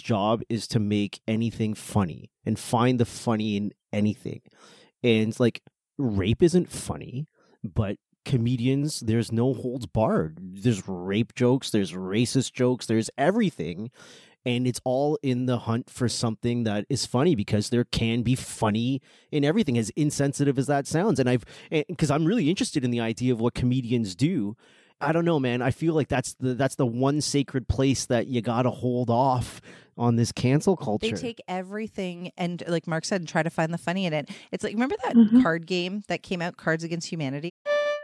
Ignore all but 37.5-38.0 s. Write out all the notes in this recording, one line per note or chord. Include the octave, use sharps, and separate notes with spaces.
D5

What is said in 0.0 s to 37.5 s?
job is to make anything funny and find the funny in anything. And it's like rape isn't funny, but comedians, there's no holds barred. There's rape jokes, there's racist jokes, there's everything. And it's all in the hunt for something that is funny because there can be funny in everything, as insensitive as that sounds. And I've, because I'm really interested in the idea of what comedians do. I don't know, man. I feel like that's the that's the one sacred place that you gotta hold off on this cancel culture. They take everything and, like Mark said, try to find the funny in it. It's like remember that Mhm. card game that came out, Cards Against Humanity.